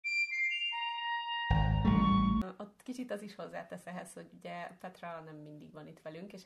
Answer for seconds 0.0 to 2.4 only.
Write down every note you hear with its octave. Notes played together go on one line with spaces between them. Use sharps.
D7
C7
F7
A#5
G#1
A1 G3 A3 C#6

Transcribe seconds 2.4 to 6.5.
ott kicsit az is hozzátesz ehhez, hogy ugye Petra nem mindig van itt velünk, és